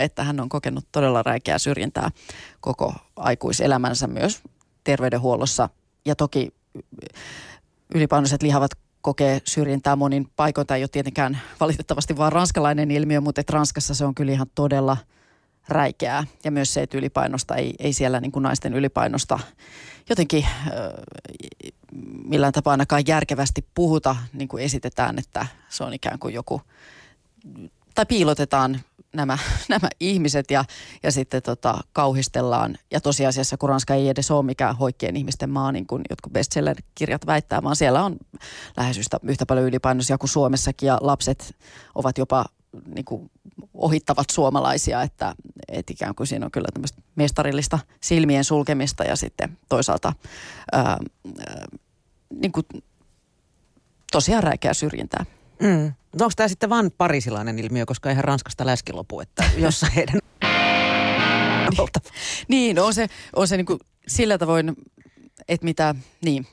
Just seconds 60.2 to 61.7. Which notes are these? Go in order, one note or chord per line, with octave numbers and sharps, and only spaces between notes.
G#2 F3 C4 F4
A#2 F3 G#3 D#4